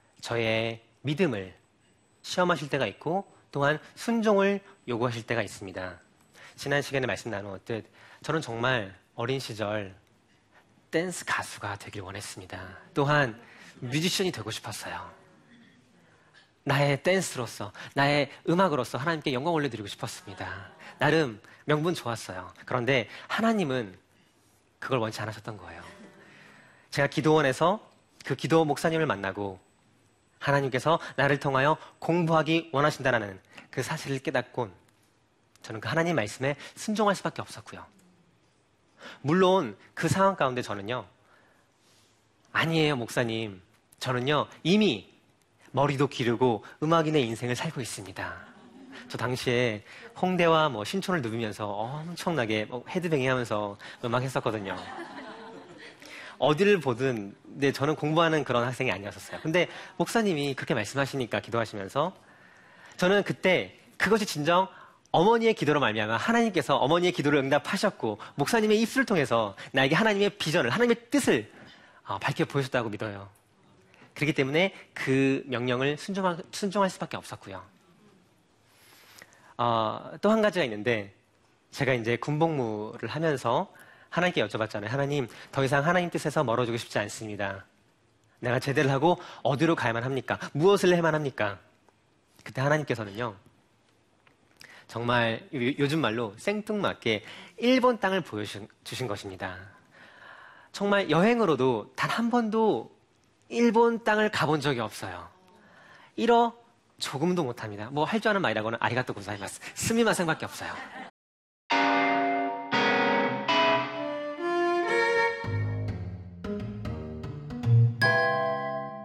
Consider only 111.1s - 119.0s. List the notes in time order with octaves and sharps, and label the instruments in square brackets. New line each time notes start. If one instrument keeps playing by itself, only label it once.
[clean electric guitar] C#4 G4 B4 D5 F5 A#5
C3 G#3 B3 C#4 A#4
C3 D4 G#4 E5 B5
[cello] D4
F4
A#4 C#5
[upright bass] G#1
F2
G#3
A1
D#2
D3
B3
A#2
[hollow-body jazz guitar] C#2 B4 [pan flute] E5 [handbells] G5 C6 G6 [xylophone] G#6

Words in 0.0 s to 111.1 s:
저의 믿음을 시험하실 때가 있고 또한 순종을 요구하실 때가 있습니다. 지난 시간에 말씀 나누었듯 저는 정말 어린 시절 댄스 가수가 되길 원했습니다. 또한 뮤지션이 되고 싶었어요. 나의 댄스로서, 나의 음악으로서 하나님께 영광 올려드리고 싶었습니다. 나름 명분 좋았어요. 그런데 하나님은 그걸 원치 않으셨던 거예요. 제가 기도원에서 그 기도 목사님을 만나고 하나님께서 나를 통하여 공부하기 원하신다는 그 사실을 깨닫곤 저는 그 하나님 말씀에 순종할 수밖에 없었고요. 물론 그 상황 가운데 저는요, 아니에요, 목사님. 저는요, 이미 머리도 기르고 음악인의 인생을 살고 있습니다. 저 당시에 홍대와 뭐 신촌을 누비면서 엄청나게 뭐 헤드뱅이 하면서 음악 했었거든요. 어디를 보든, 네, 저는 공부하는 그런 학생이 아니었었어요. 근데 목사님이 그렇게 말씀하시니까 기도하시면서 저는 그때 그것이 진정 어머니의 기도로 말미암아 하나님께서 어머니의 기도를 응답하셨고 목사님의 입술을 통해서 나에게 하나님의 비전을 하나님의 뜻을 어, 밝혀 보여줬다고 믿어요. 그렇기 때문에 그 명령을 순종할, 순종할 수밖에 없었고요. 어, 또 한 가지가 있는데 제가 이제 군복무를 하면서 하나님께 여쭤봤잖아요. 하나님, 더 이상 하나님 뜻에서 멀어지고 싶지 않습니다. 내가 제대를 하고 어디로 가야만 합니까? 무엇을 해야만 합니까? 그때 하나님께서는요, 정말 요즘 말로 생뚱맞게 일본 땅을 보여주신 것입니다. 정말 여행으로도 단 한 번도 일본 땅을 가본 적이 없어요. 1어 조금도 못합니다. 뭐 할 줄 아는 말이라고는 아리가또 고사이마스 스미마생밖에 없어요.